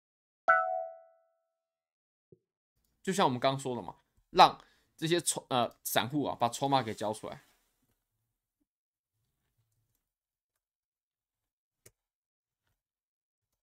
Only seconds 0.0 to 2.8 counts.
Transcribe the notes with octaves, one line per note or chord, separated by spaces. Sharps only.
E5 F#5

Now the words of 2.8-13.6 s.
就像我们刚刚说的嘛，让这些筹呃散户啊把筹码给交出来。